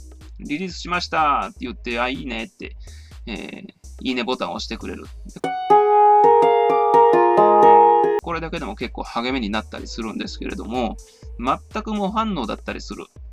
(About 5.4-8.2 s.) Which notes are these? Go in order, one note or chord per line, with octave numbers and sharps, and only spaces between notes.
F#5
G#4
A#4
F5
D6
A#4
F4
G#3
A#4
G#4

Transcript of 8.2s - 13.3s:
これだけでも結構励みになったりするんですけれども、全く無反応だったりする。